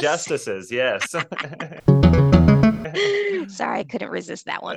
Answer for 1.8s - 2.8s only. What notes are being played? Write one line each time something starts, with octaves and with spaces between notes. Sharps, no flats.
C#3 F#3
E2 F#3
E3
C#3
E2 F#3
C#3 G#3
A3